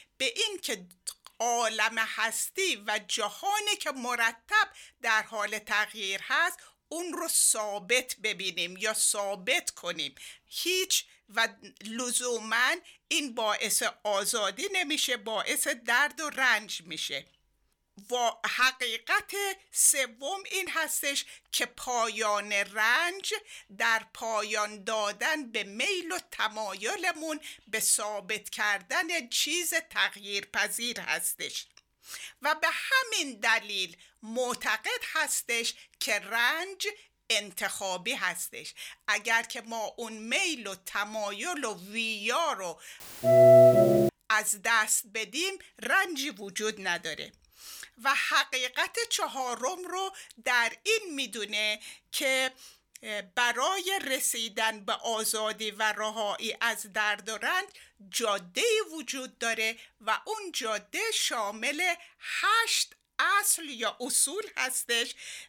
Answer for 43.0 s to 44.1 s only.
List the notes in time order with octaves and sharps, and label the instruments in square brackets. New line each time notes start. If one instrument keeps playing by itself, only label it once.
[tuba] B2 [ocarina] E5
[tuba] C#2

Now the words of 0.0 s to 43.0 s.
به این که عالم هستی و جهانی که مرتب در حال تغییر هست اون رو ثابت ببینیم یا ثابت کنیم. هیچ و لزوما این باعث آزادی نمیشه باعث درد و رنج میشه. و حقیقت سوم این هستش که پایان رنج در پایان دادن به میل و تمایلمون به ثابت کردن چیز تغییر پذیر هستش. و به همین دلیل معتقد هستش که رنج انتخابی هستش. اگر که ما اون میل و تمایل و ویا رو